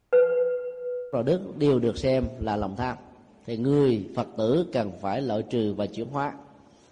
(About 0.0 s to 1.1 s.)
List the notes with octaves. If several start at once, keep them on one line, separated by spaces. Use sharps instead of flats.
B4